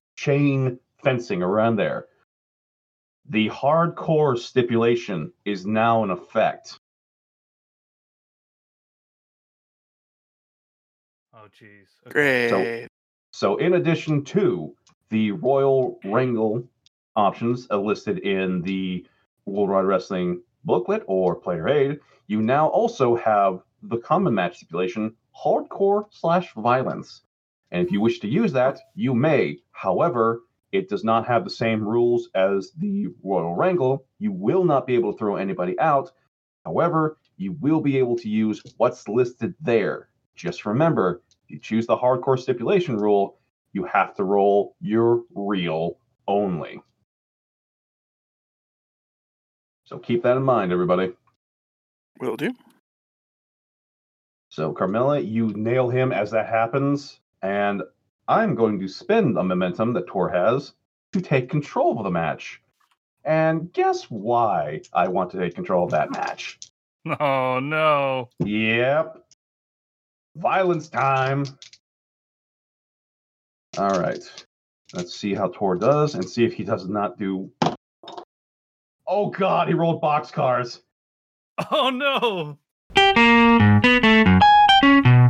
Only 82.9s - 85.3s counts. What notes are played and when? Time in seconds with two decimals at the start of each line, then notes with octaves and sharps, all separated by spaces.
82.97 G4
83.16 A#3
83.60 G#2
83.84 B3
84.03 A3
84.26 F#2
84.42 G#5
84.69 G5
84.83 C#4
85.05 B2